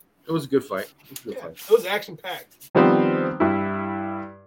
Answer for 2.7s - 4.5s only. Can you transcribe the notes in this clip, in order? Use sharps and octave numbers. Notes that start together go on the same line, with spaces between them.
D#3 F3 G3 B3 C4 C5
G2 E4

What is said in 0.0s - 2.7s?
It was a good fight. It was Yeah, it was action packed.